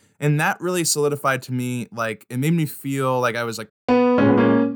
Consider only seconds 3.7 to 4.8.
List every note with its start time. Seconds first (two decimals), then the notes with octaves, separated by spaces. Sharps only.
3.89 B3
4.18 A#2 G#3 C#4
4.28 B3
4.38 A#3 C#4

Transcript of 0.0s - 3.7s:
and that really solidified to me, like, it made me feel like I was like